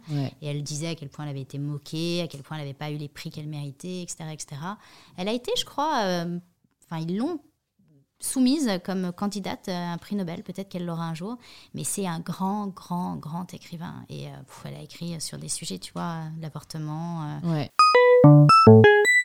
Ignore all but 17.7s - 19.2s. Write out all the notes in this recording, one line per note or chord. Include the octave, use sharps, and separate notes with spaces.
D#6
B4
D3
E6
A2
G#4
B6